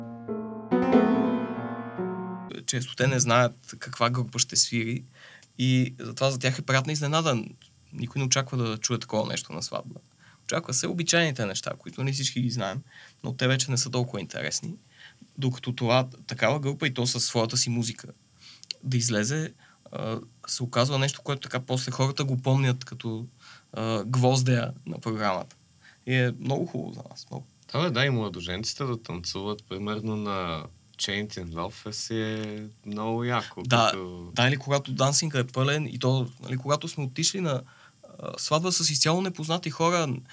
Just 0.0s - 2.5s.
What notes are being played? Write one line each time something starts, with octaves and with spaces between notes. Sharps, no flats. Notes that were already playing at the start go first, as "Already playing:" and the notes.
Already playing: A#2
A3
F#3 B3
C4
A3 B3
A#2
A#2
F#3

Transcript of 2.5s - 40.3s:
Често те не знаят каква група ще свири. И затова за тях е приятна изненада. Никой не очаква да чуе такова нещо на сватба. Очаква се обичайните неща, които не всички ги знаем, но те вече не са толкова интересни. Докато това, такава група и то със своята си музика да излезе, се оказва нещо, което така после хората го помнят като а, гвоздея на програмата. И е много хубаво за нас. Много. Да, бе, да, и младоженците да танцуват, примерно на Chained in Love си е много яко. Да, като... да, или когато дансинга е пълен и то, нали, когато сме отишли на а, сватба с изцяло непознати хора,